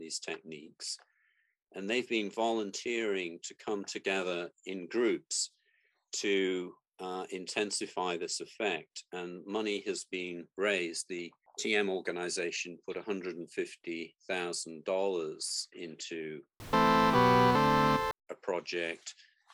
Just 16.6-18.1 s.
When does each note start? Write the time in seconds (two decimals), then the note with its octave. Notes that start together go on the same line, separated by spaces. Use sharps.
16.73 E3 A3 C4 A4 C5
17.13 B2 F#3 B3 G4 B4
17.54 D3 A3 C4 A4 C5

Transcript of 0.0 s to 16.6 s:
these techniques, and they've been volunteering to come together in groups to uh, intensify this effect. And money has been raised. The TM organization put $150,000 into